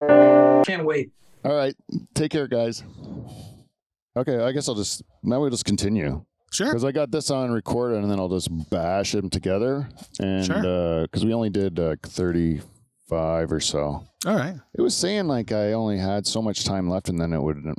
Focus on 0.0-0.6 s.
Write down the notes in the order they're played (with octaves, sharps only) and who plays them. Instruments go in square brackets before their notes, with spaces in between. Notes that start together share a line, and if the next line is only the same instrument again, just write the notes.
[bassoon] D3
[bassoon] C3 [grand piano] D4